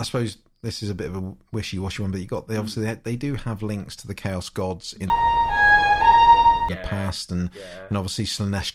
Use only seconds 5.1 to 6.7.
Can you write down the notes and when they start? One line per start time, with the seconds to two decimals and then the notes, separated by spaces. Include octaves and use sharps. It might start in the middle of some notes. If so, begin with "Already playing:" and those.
Already playing: A#5
5.52 G#5
6.03 A#5